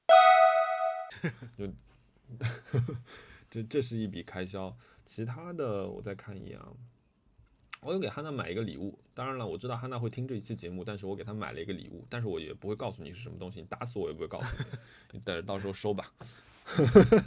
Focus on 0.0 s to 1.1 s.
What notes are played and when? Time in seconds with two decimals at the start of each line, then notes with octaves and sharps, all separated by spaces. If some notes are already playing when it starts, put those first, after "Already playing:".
0.09 E5 F#5 D#6